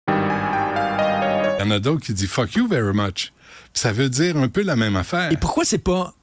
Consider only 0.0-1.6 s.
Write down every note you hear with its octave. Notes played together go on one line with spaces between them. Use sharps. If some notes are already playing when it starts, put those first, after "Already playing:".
G#1 G2 D#3 G3 G5
G#5
G5
F5
D#5
C#5
C#5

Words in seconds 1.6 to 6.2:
y en a d'autres qui disent fuck you very much. Ça veut dire un peu la même affaire. Et pourquoi c'est pas